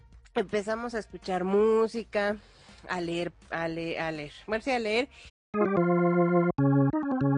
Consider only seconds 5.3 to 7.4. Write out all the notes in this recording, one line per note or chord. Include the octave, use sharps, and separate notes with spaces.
G#3 G#4
F4
G3 G4
F3 F4
C#3 C#4
D#4
C#4
C4
C#3 C#4